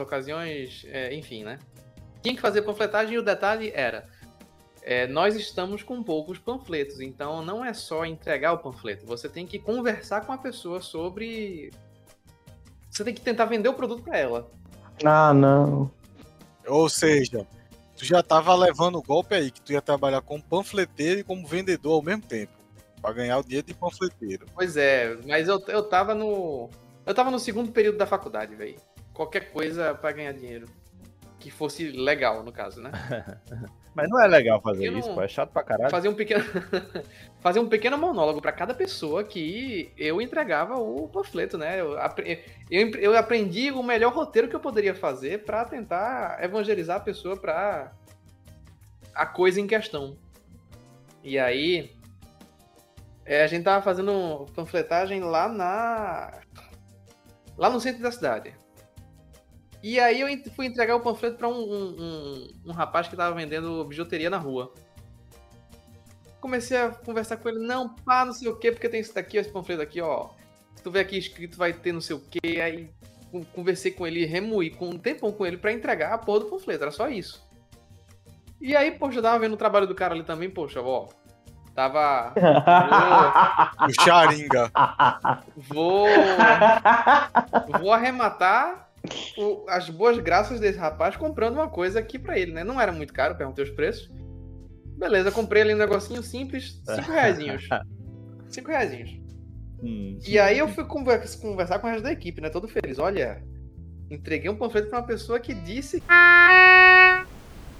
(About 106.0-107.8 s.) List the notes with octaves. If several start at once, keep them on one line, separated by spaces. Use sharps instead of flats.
F4
F#4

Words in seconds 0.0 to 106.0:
ocasiões, é, enfim, né? Tinha que fazer panfletagem e o detalhe era: é, nós estamos com poucos panfletos, então não é só entregar o panfleto, você tem que conversar com a pessoa sobre. Você tem que tentar vender o produto pra ela. Ah, não. Ou seja, tu já tava levando o golpe aí, que tu ia trabalhar como panfleteiro e como vendedor ao mesmo tempo. Pra ganhar o dinheiro de panfleteiro. Pois é, mas eu, eu tava no. Eu tava no segundo período da faculdade, velho. Qualquer coisa pra ganhar dinheiro. Que fosse legal, no caso, né? Mas não é legal fazer não- isso, pô. É chato pra caralho. Fazer um pequeno. fazer um pequeno monólogo pra cada pessoa que eu entregava o panfleto, né? Eu, apre- eu, eu aprendi o melhor roteiro que eu poderia fazer pra tentar evangelizar a pessoa pra a coisa em questão. E aí. é, a gente tava fazendo panfletagem lá na. Lá no centro da cidade. E aí eu fui entregar o panfleto pra um, um, um- um rapaz que tava vendendo bijuteria na rua. Comecei a conversar com ele, não, pá, não sei o quê, porque tem esse daqui, esse panfleto aqui, ó. Se tu ver aqui escrito, vai ter não sei o quê. Aí con- conversei com ele, remoí com um tempão com ele pra entregar a porra do panfleto, era só isso. E aí, poxa, eu tava vendo o trabalho do cara ali também, poxa, ó. Tava. O Sharinga. Vou. Vou arrematar o- as boas graças desse rapaz comprando uma coisa aqui pra ele, né? Não era muito caro, perguntei os preços. Beleza, comprei ali um negocinho simples, 5 reaisinhos. 5 reaisinhos. Hum. E aí eu fui conver- conversar com o resto da equipe, né? Todo feliz. Olha, entreguei um panfleto pra uma pessoa que disse